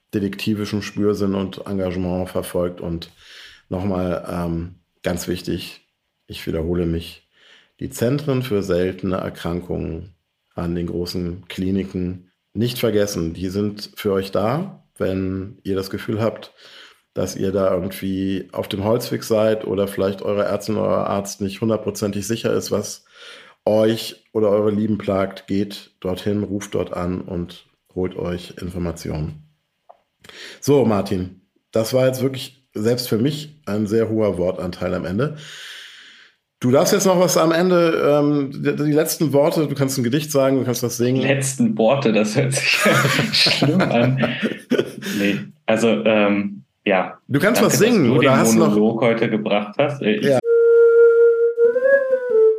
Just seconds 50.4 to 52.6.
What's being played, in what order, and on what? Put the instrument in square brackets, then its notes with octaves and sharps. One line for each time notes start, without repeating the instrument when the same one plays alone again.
[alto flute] A#4
A#4
B4
C5
C#5
C5
B4
A4